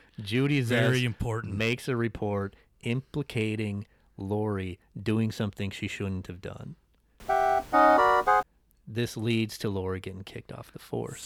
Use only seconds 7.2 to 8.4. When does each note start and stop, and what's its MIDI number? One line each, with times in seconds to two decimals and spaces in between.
7.29 7.58 67
7.29 7.58 76
7.29 7.58 78
7.29 7.58 79
7.73 7.97 61
7.73 7.97 63
7.73 7.97 75
7.73 7.97 78
7.98 8.20 66
7.98 8.20 70
7.98 8.20 74
7.98 8.20 83
8.27 8.39 68
8.27 8.39 72
8.27 8.39 78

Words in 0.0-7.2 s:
Judy's Very important. makes a report implicating Laurie doing something she shouldn't have done.